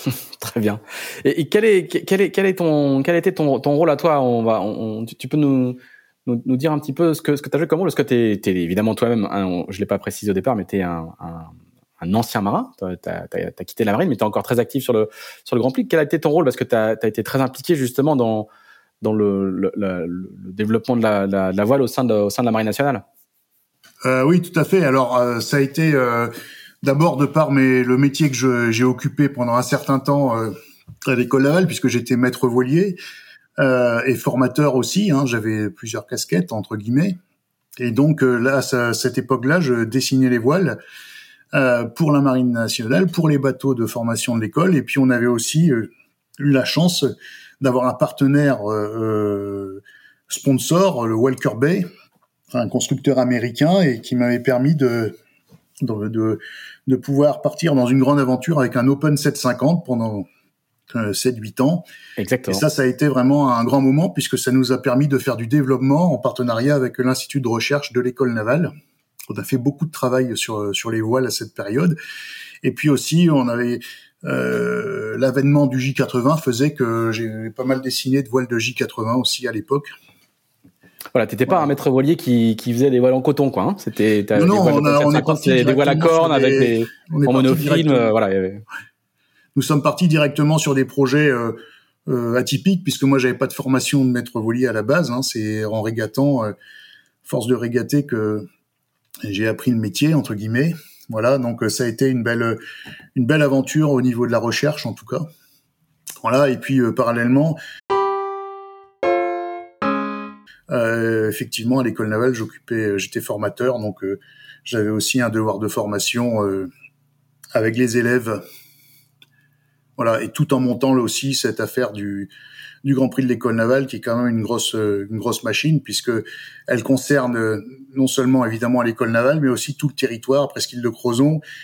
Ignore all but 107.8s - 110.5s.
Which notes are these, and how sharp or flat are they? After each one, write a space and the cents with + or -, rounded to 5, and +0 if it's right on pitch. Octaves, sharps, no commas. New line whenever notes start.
G4 +0 B5 +0
F4 +0 A4 +20 C#5 -45
G#3 +0 C#4 -15 E6 +0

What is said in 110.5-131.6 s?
euh, effectivement, à l'école navale, j'occupais, euh, j'étais formateur, donc euh, j'avais aussi un devoir de formation avec les élèves. voilà, et tout en montant là aussi cette affaire du du Grand Prix de l'école navale, qui est quand même une grosse une grosse machine, puisque elle concerne non seulement évidemment l'école navale, mais aussi tout le territoire, presqu'île de Crozon,